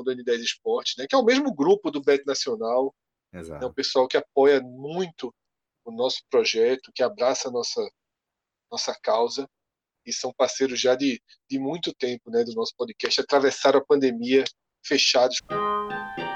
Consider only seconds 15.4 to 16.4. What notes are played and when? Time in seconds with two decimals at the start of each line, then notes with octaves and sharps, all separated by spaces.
15.50 G#3 D#5 G5
15.90 G5 A5
16.17 G4 D5 A#5